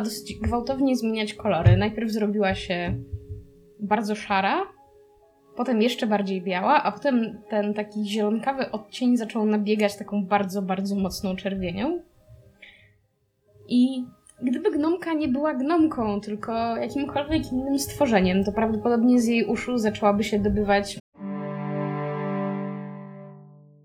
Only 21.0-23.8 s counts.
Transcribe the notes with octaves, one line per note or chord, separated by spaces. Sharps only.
D3 G3